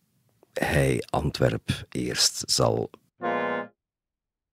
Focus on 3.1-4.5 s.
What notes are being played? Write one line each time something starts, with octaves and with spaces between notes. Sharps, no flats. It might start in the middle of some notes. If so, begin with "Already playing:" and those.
A#2 F3 G#3 B3 F4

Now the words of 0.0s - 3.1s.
hij Antwerp eerst zal